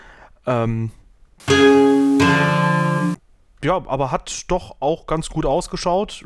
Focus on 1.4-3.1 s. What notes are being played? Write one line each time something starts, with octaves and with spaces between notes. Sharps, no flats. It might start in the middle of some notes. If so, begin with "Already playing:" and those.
C#3 G#4
D3 F3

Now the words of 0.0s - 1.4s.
Ähm,